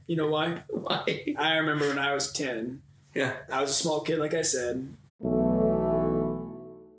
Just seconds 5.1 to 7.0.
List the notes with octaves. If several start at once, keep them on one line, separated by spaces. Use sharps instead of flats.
B1 E3 A3